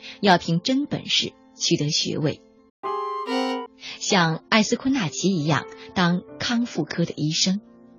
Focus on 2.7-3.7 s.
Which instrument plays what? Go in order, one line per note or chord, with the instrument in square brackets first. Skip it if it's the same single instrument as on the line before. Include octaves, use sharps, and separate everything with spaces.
[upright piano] G4 G#4 [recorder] C6
[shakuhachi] C4 [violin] A#4 F#5 [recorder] B5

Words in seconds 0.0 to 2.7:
要凭真本事取得学位。